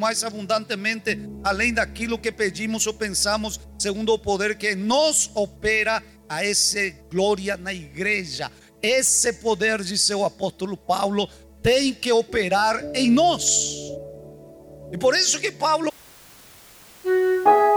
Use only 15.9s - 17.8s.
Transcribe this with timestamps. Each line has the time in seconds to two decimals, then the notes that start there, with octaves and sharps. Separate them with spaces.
17.04 F#4
17.46 G#4 E5 G#5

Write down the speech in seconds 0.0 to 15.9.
mais abundantemente, além daquilo que pedimos ou pensamos, segundo o poder que nos opera a essa glória na igreja. Esse poder, disse o apóstolo Paulo, tem que operar em nós. E por isso que Paulo